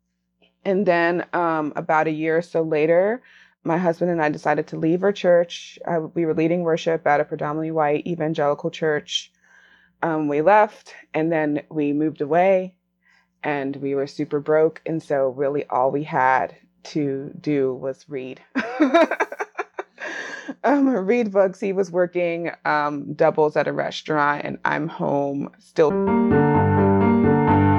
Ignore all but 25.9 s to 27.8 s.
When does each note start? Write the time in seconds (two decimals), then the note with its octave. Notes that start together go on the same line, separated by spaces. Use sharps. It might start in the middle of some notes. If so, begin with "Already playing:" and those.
Already playing: G3
26.07 A#3
26.31 D3
26.54 G2
26.77 G3
27.01 A#3
27.23 D3
27.47 G2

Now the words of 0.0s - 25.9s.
and then um about a year or so later my husband and I decided to leave our church. Uh, we were leading worship at a predominantly white evangelical church. Um, we left and then we moved away and we were super broke and so really all we had to do was read um, read books he was working um, doubles at a restaurant and i'm home still